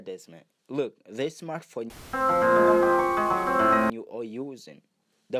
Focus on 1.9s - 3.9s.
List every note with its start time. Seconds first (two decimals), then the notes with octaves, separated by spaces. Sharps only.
2.13 C4
2.29 F3
2.42 A#2
2.56 G#3
2.67 G#3
2.82 G4
2.99 C#6
3.17 G#3
3.30 F#3
3.47 C4
3.59 A2
3.72 D#5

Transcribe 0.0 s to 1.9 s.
this, man. Look, the smartphone